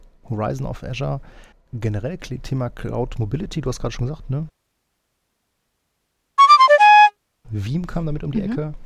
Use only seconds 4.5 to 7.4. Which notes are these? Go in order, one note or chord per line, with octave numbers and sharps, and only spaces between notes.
C#6
D6
C6
D5
G#5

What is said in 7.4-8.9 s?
Veeam kam damit um die Mhm. Ecke.